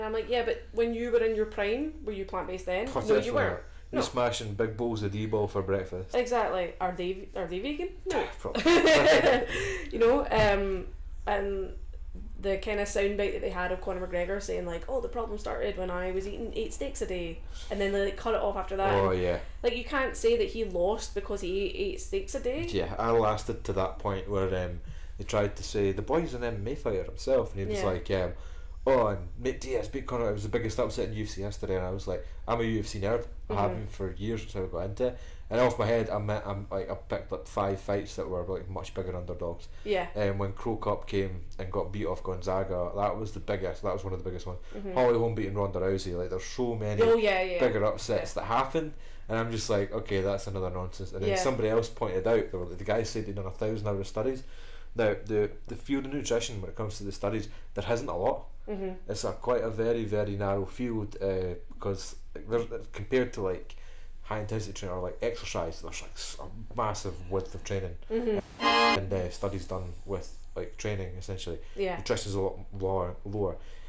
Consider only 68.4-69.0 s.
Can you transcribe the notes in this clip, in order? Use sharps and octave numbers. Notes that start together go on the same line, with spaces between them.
A#3 D4 G#4 C6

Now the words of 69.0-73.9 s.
and uh, studies done with like training essentially yeah. nutrition is a lot lower, lower.